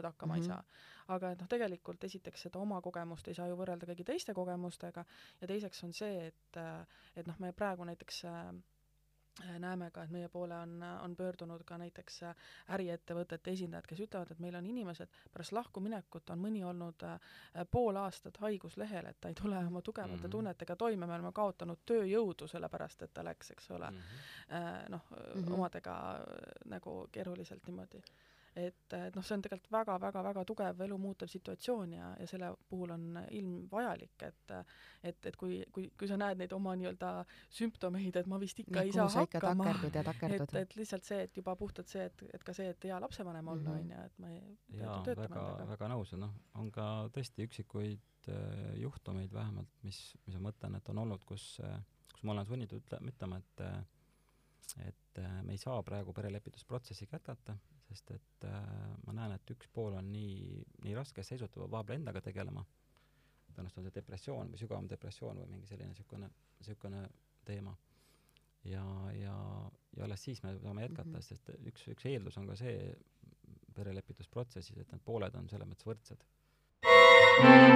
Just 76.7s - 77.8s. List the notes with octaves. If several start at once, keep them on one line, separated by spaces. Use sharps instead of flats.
B4 C5 E5 A#5 C#6 A#6
C3 B3 C4 A4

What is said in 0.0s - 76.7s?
nüüd hakkama mm -hmm. ei mhm. saa. aga et noh, tegelikult esiteks seda oma kogemust ei saa ju võrrelda kõigi teiste kogemustega ja teiseks on see, et et noh, me praegu näiteks äh, Äh, näeme ka, et meie poole on, on pöördunud ka näiteks äh, äriettevõtete esindajad, kes ütlevad, et meil on inimesed, pärast lahkuminekut on mõni olnud äh, pool aastat haiguslehel, et ta ei tule oma tugevate mm -hmm. tunnetega toime, me oleme kaotanud tööjõudu, sellepärast et ta läks, eks ole mm -hmm., noh mm -hmm., omadega nagu keeruliselt niimoodi et, et noh, see on tegelikult väga-väga-väga tugev elu muutev situatsioon ja, ja selle puhul on ilmvajalik, et et, et kui, kui, kui sa näed neid oma nii-öelda sümptomeid, et ma vist ikka ja, ei saa hakkama, et, et lihtsalt see, et juba puhtalt see, et, et ka see, et hea lapsevanem olla, mhm. on ju, et ma ei jaa, väga, väga nõus. Ja noh, on ka tõesti üksikuid äh, juhtumeid vähemalt, mis, mis ma mõtlen, et on olnud, kus, äh, kus ma olen sunnitud ütlema, et äh, et äh, me ei saa praegu perelepitusprotsessi jätkata, sest et äh, ma näen, et üks pool on nii, nii raskes seisus, ta peab vahepeal endaga tegelema, tõenäoliselt on see depressioon või sügavam depressioon või mingi selline niisugune, niisugune teema. ja, ja, ja alles siis me saame jätkata mm, -hmm. sest üks, üks eeldus on ka see perelepitusprotsessis, et need pooled on selles mõttes võrdsed.